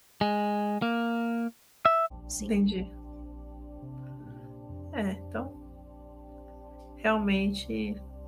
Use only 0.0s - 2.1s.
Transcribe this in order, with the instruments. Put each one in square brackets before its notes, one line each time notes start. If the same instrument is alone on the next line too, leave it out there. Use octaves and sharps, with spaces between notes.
[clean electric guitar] G#3
A#3
E5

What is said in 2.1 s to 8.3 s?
Assim. Entendi. É, então. Realmente